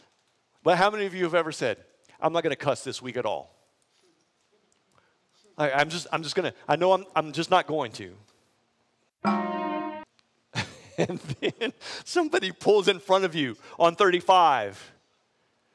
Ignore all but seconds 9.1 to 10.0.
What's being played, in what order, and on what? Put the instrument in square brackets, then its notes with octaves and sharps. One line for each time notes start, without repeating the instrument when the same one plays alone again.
[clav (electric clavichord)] F#3 [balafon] G#3 G5 [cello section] D#4 [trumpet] F4